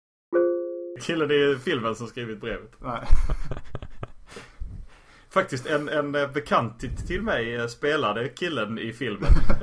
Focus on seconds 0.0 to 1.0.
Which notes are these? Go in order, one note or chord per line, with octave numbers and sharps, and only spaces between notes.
F4 G#4 C5